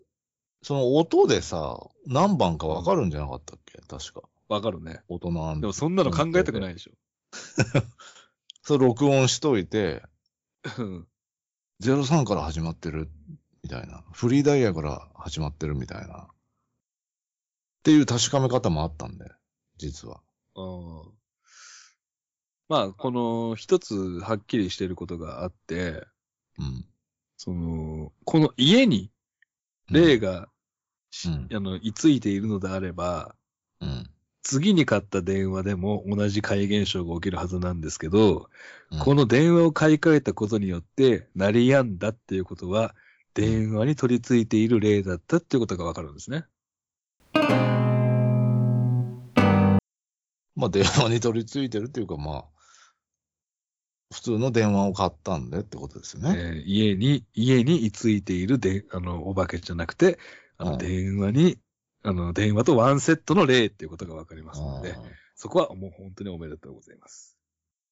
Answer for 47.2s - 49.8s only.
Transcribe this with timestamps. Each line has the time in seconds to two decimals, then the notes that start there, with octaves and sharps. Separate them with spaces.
47.36 D#4
47.42 D4
47.49 B2 G#3 C4
49.37 G2 D#3 B3 D4